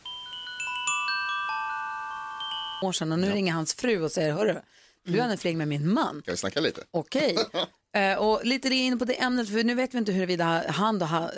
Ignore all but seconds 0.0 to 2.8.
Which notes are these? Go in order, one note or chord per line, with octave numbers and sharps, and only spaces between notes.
B5 G7
F#6
F#7
F#6
E7
B5
F#7
D6 E7
G6
D6
A5
F#6
F#6
C#6
C#6
G7
A5 F#7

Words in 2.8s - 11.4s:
år sedan och nu ringer hans fru och säger, hörru, du hade en fling med min man. Kan vi snacka lite? Okej. Eh, och lite inne på det ämnet, för nu vet vi inte huruvida han och,